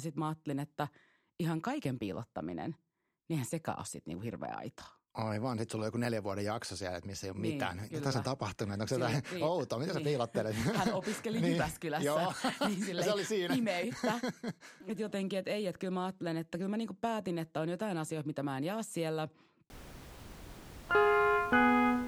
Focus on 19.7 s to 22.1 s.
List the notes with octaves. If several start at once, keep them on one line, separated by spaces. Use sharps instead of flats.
F4 G#4 F6
B3 G#4 F#6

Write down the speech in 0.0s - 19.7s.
Ja sitten mä ajattelin, että ihan kaiken piilottaminen, niinhän sekä ole sitten niinku hirveä aitoa. Aivan, sitten sulla on joku neljän vuoden jakso siellä, että missä ei ole Niin, mitään. kyllä. Mitä tässä on tapahtunut? Onko se jotain niin, outoa? Mitä sä niin. piilottelet? Hän opiskeli Niin, Jyväskylässä. joo. niin silleen Se oli siinä. Imeyttä. Et jotenkin, että ei, että kyllä mä ajattelen, että kyllä mä niinku päätin, että on jotain asioita, mitä mä en jaa siellä.